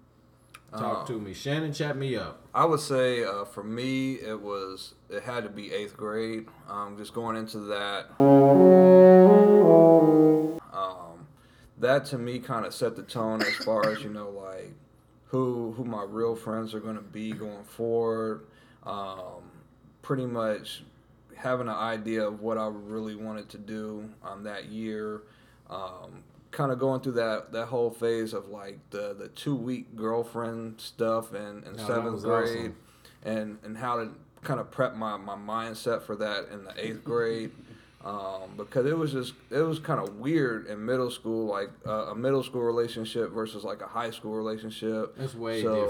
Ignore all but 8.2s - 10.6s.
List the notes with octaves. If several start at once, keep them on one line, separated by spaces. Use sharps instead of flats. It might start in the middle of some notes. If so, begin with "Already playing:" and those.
Already playing: C#3
F#3
G#3
E3
D#3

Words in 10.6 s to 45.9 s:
um, that to me kind of set the tone as far as you know, like who who my real friends are going to be going forward. Um, pretty much having an idea of what I really wanted to do um, that year. Um, kind of going through that that whole phase of like the the two week girlfriend stuff in, in that seventh grade awesome. and and how to kind of prep my, my mindset for that in the eighth grade um, because it was just it was kind of weird in middle school like uh, a middle school relationship versus like a high school relationship That's way so